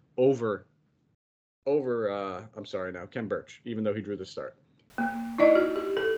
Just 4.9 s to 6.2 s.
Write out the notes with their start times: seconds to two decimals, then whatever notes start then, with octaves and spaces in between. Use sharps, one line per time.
4.98 A#3
5.38 D#4 E4 D5 D#5
5.55 F#4
5.76 G4
5.97 A4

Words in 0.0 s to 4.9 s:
over over uh, I'm sorry now Khem Birch, even though he drew the start.